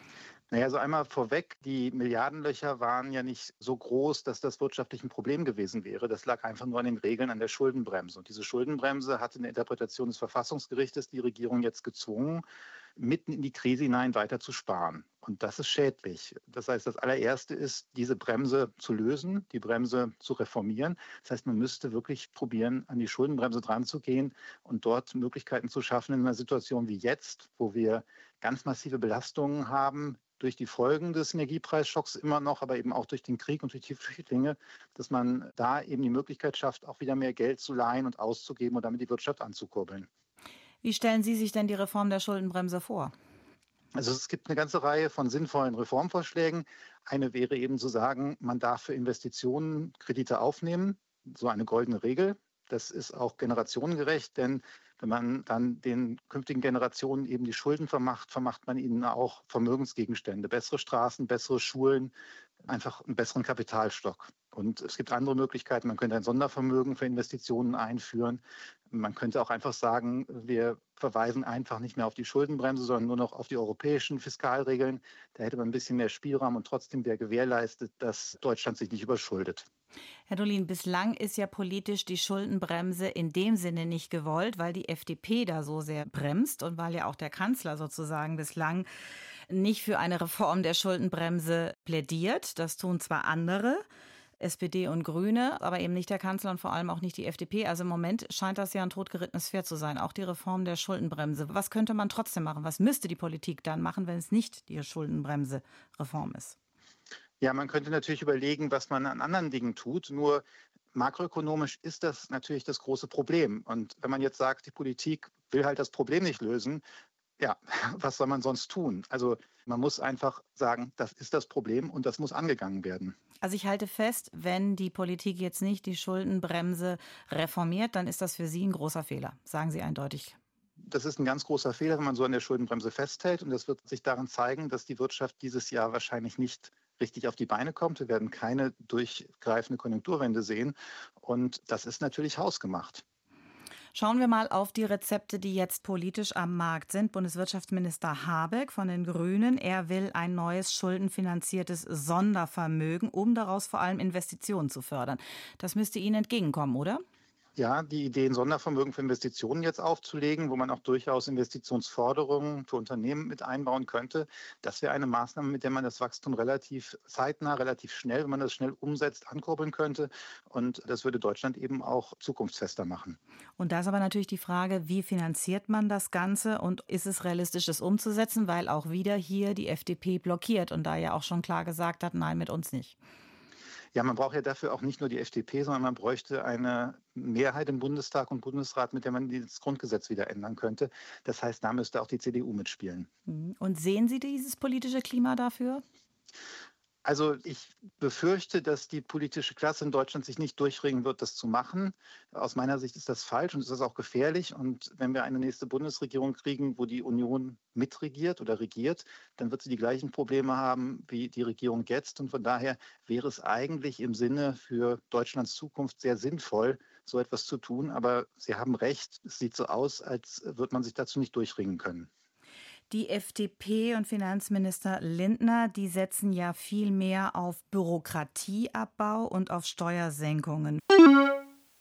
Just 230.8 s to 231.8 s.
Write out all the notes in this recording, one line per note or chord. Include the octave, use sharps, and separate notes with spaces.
G4
E4
C#4